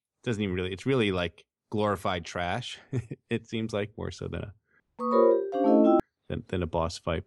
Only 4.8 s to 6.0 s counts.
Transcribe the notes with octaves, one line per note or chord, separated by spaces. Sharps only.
A#3 B4 C#6 D#6
F4 G4 A#4 C5 C#5 B5
G4
C#4 D4 G4 C5 F5
A3 C#4 E4 A4 D#5
C4 E4 F4 D#5 G5 E6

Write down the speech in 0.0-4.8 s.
doesn't even really. It's really like glorified trash. it seems like more so than a